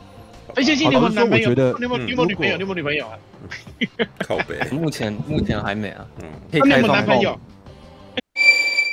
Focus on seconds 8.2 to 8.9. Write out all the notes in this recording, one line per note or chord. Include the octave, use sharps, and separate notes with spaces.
D7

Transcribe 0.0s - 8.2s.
飞仙性， 你有没有男朋友？你有没有女朋友？你有没有女朋友啊？靠北，目前目前还没啊。嗯，可以开放男朋友。